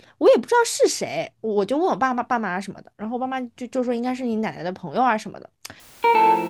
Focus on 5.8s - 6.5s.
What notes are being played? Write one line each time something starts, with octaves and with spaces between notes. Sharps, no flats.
A#4
A2 F3 A4